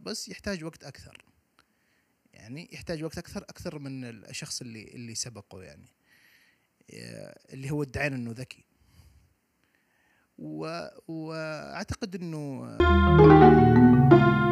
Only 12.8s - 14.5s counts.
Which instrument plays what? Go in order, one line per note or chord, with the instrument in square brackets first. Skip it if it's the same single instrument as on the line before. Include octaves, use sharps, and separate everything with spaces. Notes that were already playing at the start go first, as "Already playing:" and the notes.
Already playing: [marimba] D#2 [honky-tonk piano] F4
[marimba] G3
D#3
[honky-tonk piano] G#4
[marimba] D#4
[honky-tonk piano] G4
[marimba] A#3 [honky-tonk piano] F#4
[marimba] A#2
B3
C#3
[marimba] G#3 [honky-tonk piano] F4
[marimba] G#3